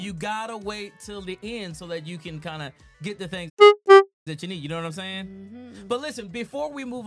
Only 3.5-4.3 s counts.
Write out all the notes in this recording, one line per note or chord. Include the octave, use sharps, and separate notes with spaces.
G#4
G4